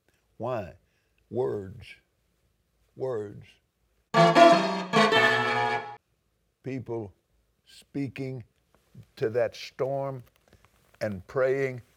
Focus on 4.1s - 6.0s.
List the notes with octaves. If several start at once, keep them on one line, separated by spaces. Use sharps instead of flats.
E3 A3
B3 E4 E5
F#3
G#3 A3
A#2 A4